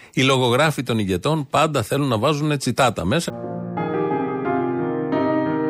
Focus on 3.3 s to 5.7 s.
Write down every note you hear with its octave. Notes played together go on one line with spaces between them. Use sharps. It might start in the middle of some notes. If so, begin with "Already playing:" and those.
Already playing: A#2 F3
F3
D#3 G#4
G4
C3 G#4
G#4
C3 F4
D#3
C3 D#4
D#3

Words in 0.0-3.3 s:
Οι λογογράφοι των ηγετών πάντα θέλουν να βάζουν τσιτάτα μέσα.